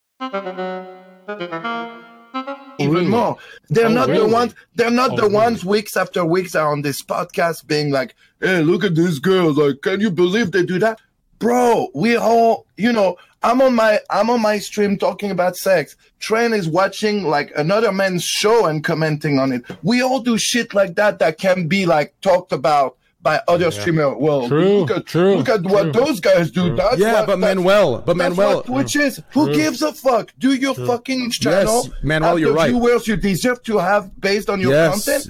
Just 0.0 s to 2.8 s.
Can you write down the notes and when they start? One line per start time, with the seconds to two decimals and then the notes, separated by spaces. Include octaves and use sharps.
0.21 C4
0.33 G3
0.45 F#3
0.57 F#3
1.28 G#3
1.40 F3
1.51 E3
1.64 A#3
2.34 C4
2.47 C#4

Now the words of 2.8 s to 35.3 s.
even really? more. They're Oh, not the ones. They're not Oh, the really? ones weeks after weeks are on this podcast being like, "Hey, look at these girls! Like, can you believe they do that?" Bro, we all, you know, I'm on my, I'm on my stream talking about sex. Train is watching like another man's show and commenting on it. We all do shit like that that can be like talked about by other streamer. Well, True, look at, true, look at what those guys do. That's Yeah, what, but that's- Manuel, but that's Manuel, what Twitch is. Who gives a fuck? Do your fucking channel. Manuel, have you're the right. Viewers you deserve to have based on your Yes, content.